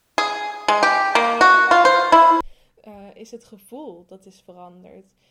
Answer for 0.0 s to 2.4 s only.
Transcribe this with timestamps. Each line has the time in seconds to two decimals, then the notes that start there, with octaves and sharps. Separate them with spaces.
0.18 G#4
0.68 G#3
0.83 G4
1.15 A#3
1.41 F#4
1.71 F4
1.85 C5
2.12 E4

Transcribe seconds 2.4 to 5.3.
uh, is het gevoel dat is veranderd.